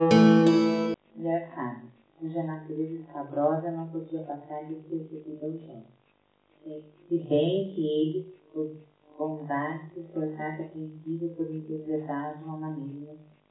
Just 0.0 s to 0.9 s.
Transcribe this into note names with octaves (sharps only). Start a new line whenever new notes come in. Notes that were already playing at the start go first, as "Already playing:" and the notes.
Already playing: E3
A3
E4